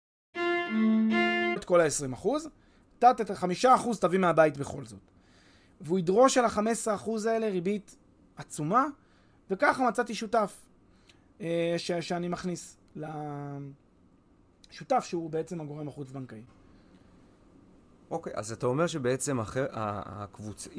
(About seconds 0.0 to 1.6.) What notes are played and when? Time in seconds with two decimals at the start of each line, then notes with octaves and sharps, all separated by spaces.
0.35 F4
0.71 A3
1.11 F4